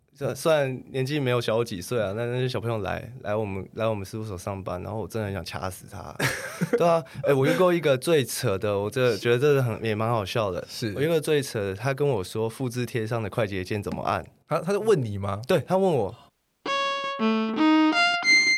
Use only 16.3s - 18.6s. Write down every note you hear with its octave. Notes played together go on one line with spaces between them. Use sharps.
C#5
A3
D#4
F5
C7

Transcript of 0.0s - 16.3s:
这虽然年纪没有小我几岁啊，但那些小朋友来来我们来我们事务所上班，然后我真的很想掐死他，对啊，哎、欸，我遇过一个最扯的，我这觉得这是很也蛮好笑的，是我遇过最扯的，他跟我说复制贴上的快捷键怎么按，他他就问你吗？对，他问我，